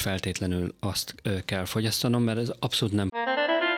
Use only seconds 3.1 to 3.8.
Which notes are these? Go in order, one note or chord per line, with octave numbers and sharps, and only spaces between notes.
A#3
C4
D4
E4
F4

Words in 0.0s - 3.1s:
feltétlenül azt kell fogyasztanom, mert ez abszolút nem